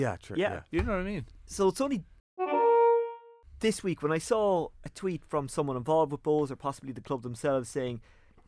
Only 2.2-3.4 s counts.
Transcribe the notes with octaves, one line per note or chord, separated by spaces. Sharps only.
F#4
D4
A#4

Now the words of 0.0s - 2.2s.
Yeah, true. Yeah. yeah. You know what I mean? So it's only